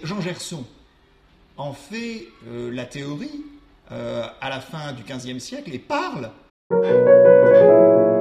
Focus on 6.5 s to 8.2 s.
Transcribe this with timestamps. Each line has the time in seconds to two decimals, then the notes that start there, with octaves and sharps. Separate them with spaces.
6.70 F#3 A#4
6.89 B2 B4
7.07 B2 C#5
7.24 F#3 B4
7.42 A#2 B4
7.51 C#5
7.60 F#3 G#4
7.68 E4
7.78 F#3
7.95 A#2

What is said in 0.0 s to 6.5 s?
Jean Gerson, en fait euh, la théorie euh, à la fin du XVe siècle et parle